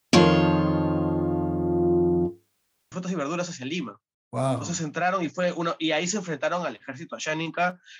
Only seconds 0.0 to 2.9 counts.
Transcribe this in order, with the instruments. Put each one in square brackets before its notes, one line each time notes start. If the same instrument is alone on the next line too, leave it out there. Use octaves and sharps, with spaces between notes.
[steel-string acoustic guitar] F2 D#3 F3 F4 C#5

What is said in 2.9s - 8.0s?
frutas y verduras hacia Lima. Entonces entraron y fue uno, y ahí se enfrentaron al ejército ayánica